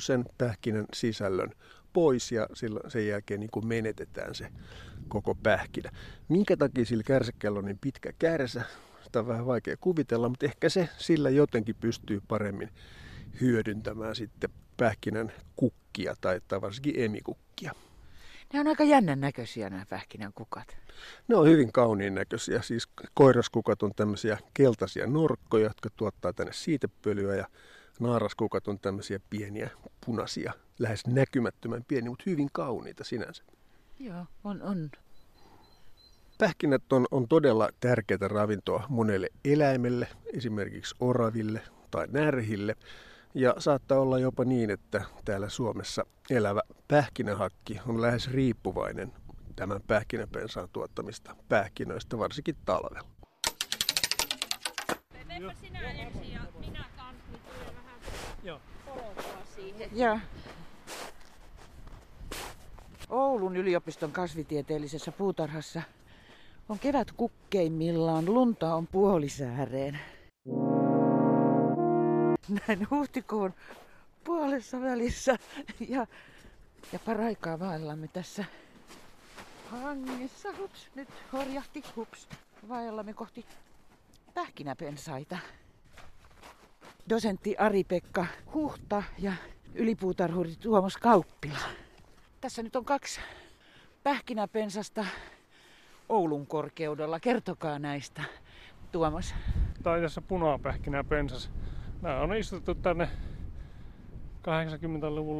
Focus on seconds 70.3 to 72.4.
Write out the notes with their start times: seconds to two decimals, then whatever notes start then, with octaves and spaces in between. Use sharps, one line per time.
70.48 C3 D#3 A#3 C#4
71.76 D#3 A#3 F4